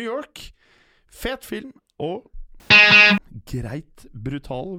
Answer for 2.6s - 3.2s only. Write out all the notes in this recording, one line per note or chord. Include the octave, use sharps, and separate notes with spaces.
G#3
G#3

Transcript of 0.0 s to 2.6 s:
York. Fet film, og